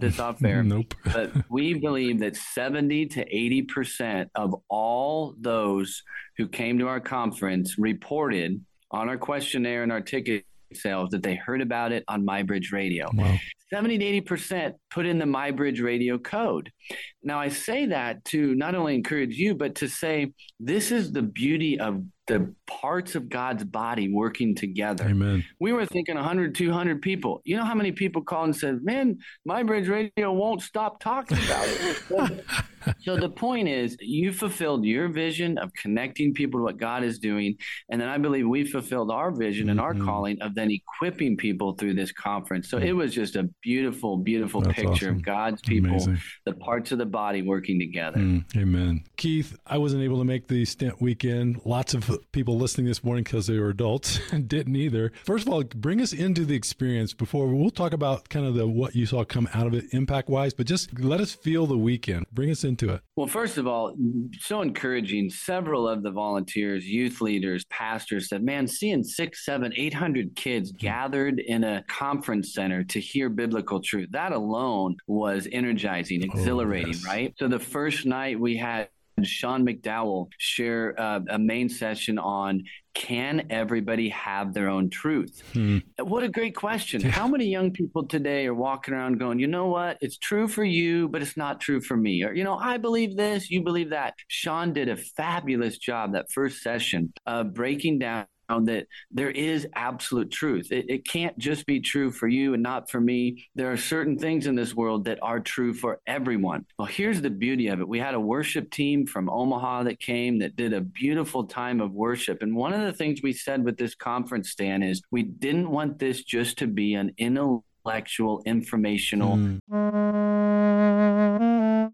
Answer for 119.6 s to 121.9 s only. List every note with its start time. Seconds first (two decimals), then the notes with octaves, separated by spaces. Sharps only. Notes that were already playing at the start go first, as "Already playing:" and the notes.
119.70 G#3
119.92 G#3
120.12 G#3
121.39 A#3
121.60 A3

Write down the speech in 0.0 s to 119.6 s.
this off air. nope. but we believe that 70 to 80% of all those who came to our conference reported on our questionnaire and our ticket sales that they heard about it on MyBridge Radio. Wow. 70 to 80% put in the MyBridge Radio code. Now, I say that to not only encourage you, but to say this is the beauty of the parts of God's body working together. Amen. We were thinking 100, 200 people. You know how many people called and said, man, MyBridge Radio won't stop talking about it. so the point is, you fulfilled your vision of connecting people to what God is doing. And then I believe we fulfilled our vision and mm-hmm. our calling of then equipping people through this conference. So mm-hmm. it was just a beautiful, beautiful That's picture awesome. of God's people, Amazing. the parts of the body working together. Mm, amen. Keith, I wasn't able to make the stint weekend. Lots of people listening this morning because they were adults didn't either. First of all, bring us into the experience before we'll talk about kind of the what you saw come out of it impact wise, but just let us feel the weekend. Bring us into it. Well, first of all, so encouraging. Several of the volunteers, youth leaders, pastors said, man, seeing six, seven, eight hundred kids mm-hmm. gathered in a conference center to hear biblical truth, that alone was energizing, oh, exhilarating, oh, yes. right? So the first night we had Sean McDowell share uh, a main session on can everybody have their own truth? Hmm. What a great question. How many young people today are walking around going, you know what? It's true for you, but it's not true for me. Or, you know, I believe this, you believe that. Sean did a fabulous job that first session of breaking down that there is absolute truth. It, it, can't just be true for you and not for me. There are certain things in this world that are true for everyone. Well, here's the beauty of it. We had a worship team from Omaha that came that did a beautiful time of worship. And one of the things we said with this conference, Stan, is we didn't want this just to be an intellectual informational mm.